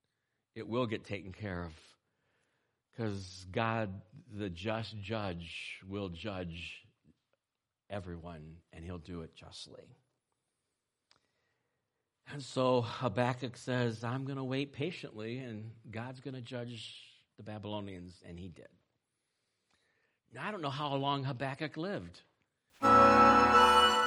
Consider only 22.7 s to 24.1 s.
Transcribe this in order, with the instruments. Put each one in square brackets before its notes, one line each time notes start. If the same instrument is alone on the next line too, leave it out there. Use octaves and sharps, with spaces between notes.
[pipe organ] D2 F#4 [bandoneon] A2 C#4 [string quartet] B3 [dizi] E6
[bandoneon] B4 [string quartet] A5 F#6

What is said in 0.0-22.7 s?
It will get taken care of. Because God, the just judge, will judge everyone and he'll do it justly. And so Habakkuk says, I'm going to wait patiently and God's going to judge the Babylonians. And he did. Now, I don't know how long Habakkuk lived.